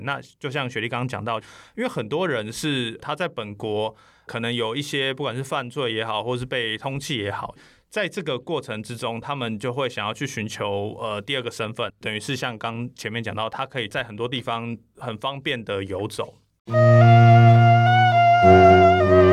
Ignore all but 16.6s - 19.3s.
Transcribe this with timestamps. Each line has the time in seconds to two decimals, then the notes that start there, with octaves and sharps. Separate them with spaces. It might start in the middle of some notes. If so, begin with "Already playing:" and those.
16.72 A#2 D#5
17.01 F5
17.58 F5
17.86 F#5
18.14 F5
18.43 F#2
19.00 F#2 D#5